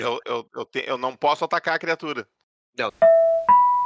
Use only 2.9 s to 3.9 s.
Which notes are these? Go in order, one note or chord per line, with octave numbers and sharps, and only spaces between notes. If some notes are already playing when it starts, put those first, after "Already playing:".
E5
B5